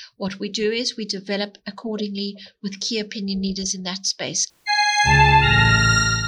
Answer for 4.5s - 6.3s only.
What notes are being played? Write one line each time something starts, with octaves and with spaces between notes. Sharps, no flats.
G#5 C7
C#2 A5
A1 F6 A#6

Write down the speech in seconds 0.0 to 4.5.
what we do is we develop accordingly with key opinion leaders in that space.